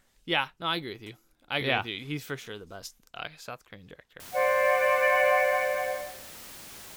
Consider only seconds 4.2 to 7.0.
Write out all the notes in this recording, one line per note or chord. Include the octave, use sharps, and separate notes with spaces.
C5 D5 F#5